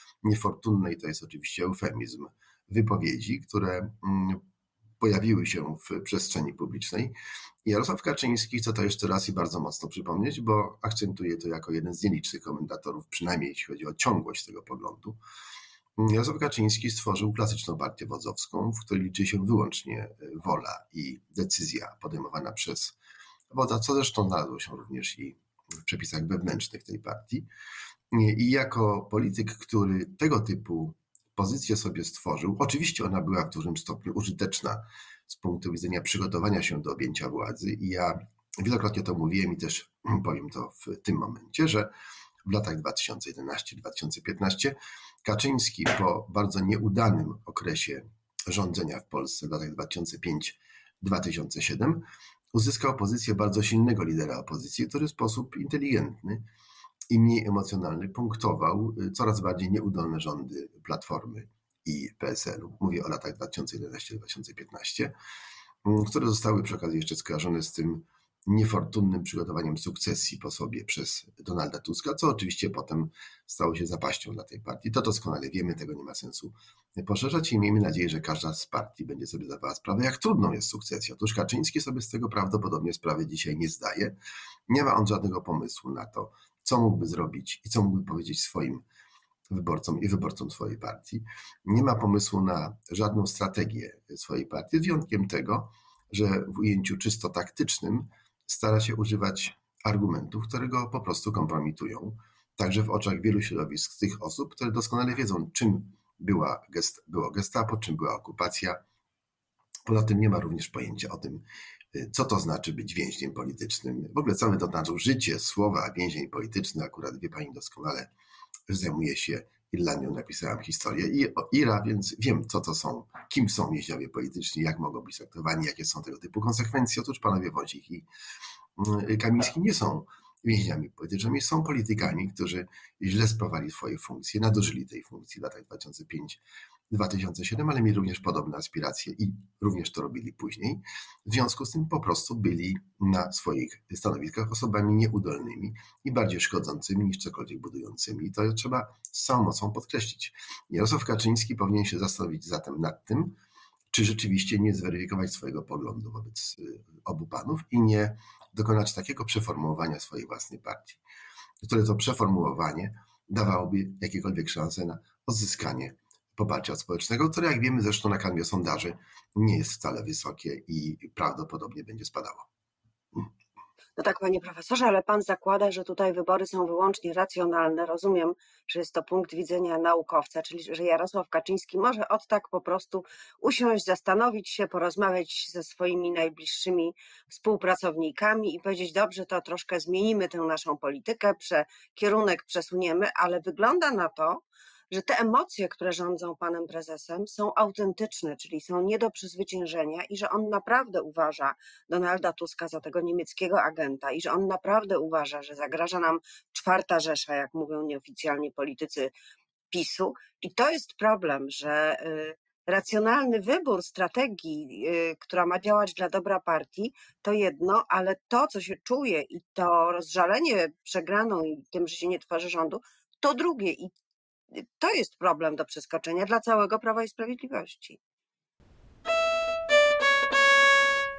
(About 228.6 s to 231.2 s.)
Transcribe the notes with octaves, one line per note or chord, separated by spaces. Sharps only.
E5
D5
C#5
C#5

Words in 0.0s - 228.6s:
niefortunne, i to jest oczywiście eufemizm, wypowiedzi, które mm, pojawiły się w przestrzeni publicznej. Jarosław Kaczyński chce to jeszcze raz i bardzo mocno przypomnieć, bo akcentuje to jako jeden z nielicznych komentatorów, przynajmniej jeśli chodzi o ciągłość tego poglądu. Jarosław Kaczyński stworzył klasyczną partię wodzowską, w której liczy się wyłącznie wola i decyzja podejmowana przez wodza, co zresztą znalazło się również i w przepisach wewnętrznych tej partii. I jako polityk, który tego typu pozycję sobie stworzył. Oczywiście ona była w dużym stopniu użyteczna z punktu widzenia przygotowania się do objęcia władzy i ja wielokrotnie to mówiłem i też powiem to w tym momencie, że w latach 2011-2015 Kaczyński po bardzo nieudanym okresie rządzenia w Polsce w latach 2005-2007 uzyskał pozycję bardzo silnego lidera opozycji, który w sposób inteligentny i mniej emocjonalny punktował y, coraz bardziej nieudolne rządy Platformy i PSL-u. Mówię o latach 2011-2015, mm, które zostały przy okazji jeszcze skojarzone z tym niefortunnym przygotowaniem sukcesji po sobie przez Donalda Tuska, co oczywiście potem stało się zapaścią dla tej partii. To doskonale wiemy, tego nie ma sensu poszerzać i miejmy nadzieję, że każda z partii będzie sobie zdawała sprawę, jak trudną jest sukcesja. Otóż Kaczyński sobie z tego prawdopodobnie sprawy dzisiaj nie zdaje. Nie ma on żadnego pomysłu na to, co mógłby zrobić i co mógłby powiedzieć swoim wyborcom i wyborcom swojej partii. Nie ma pomysłu na żadną strategię swojej partii, z wyjątkiem tego, że w ujęciu czysto taktycznym stara się używać argumentów, które go po prostu kompromitują. Także w oczach wielu środowisk tych osób, które doskonale wiedzą, czym była gest, było gestapo, czym była okupacja. Poza tym nie ma również pojęcia o tym, Y, co to znaczy być więźniem politycznym. W ogóle całe to życie, słowa więzień polityczny, akurat wie Pani doskonale, że zajmuję się Irlandią, napisałam historię i o Ira, więc wiem, co to są, kim są więźniowie polityczni, jak mogą być traktowani, jakie są tego typu konsekwencje. Otóż panowie Wąsik i y, Kamiński nie są więźniami politycznymi, są politykami, którzy źle sprawali swoje funkcje, nadużyli tej funkcji w latach 2005 2007, ale mieli również podobne aspiracje i również to robili później. W związku z tym po prostu byli na swoich stanowiskach osobami nieudolnymi i bardziej szkodzącymi niż cokolwiek budującymi. To trzeba z całą mocą podkreślić. Jarosław Kaczyński powinien się zastanowić zatem nad tym, czy rzeczywiście nie zweryfikować swojego poglądu wobec y, obu panów i nie dokonać takiego przeformułowania swojej własnej partii, które to przeformułowanie dawałoby jakiekolwiek szanse na odzyskanie poparcia społecznego, które jak wiemy zresztą na kanwie sondaży nie jest wcale wysokie i prawdopodobnie będzie spadało. No tak, panie profesorze, ale pan zakłada, że tutaj wybory są wyłącznie racjonalne. Rozumiem, że jest to punkt widzenia naukowca, czyli że Jarosław Kaczyński może od tak po prostu usiąść, zastanowić się, porozmawiać ze swoimi najbliższymi współpracownikami i powiedzieć: Dobrze, to troszkę zmienimy tę naszą politykę, prze, kierunek przesuniemy, ale wygląda na to, że te emocje, które rządzą panem prezesem, są autentyczne, czyli są nie do przezwyciężenia i że on naprawdę uważa Donalda Tuska za tego niemieckiego agenta i że on naprawdę uważa, że zagraża nam czwarta Rzesza, jak mówią nieoficjalnie politycy PiSu. I to jest problem, że y, racjonalny wybór strategii, y, która ma działać dla dobra partii, to jedno, ale to, co się czuje i to rozżalenie przegraną i tym, że się nie tworzy rządu, to drugie. I to jest problem do przeskoczenia dla całego Prawa i Sprawiedliwości.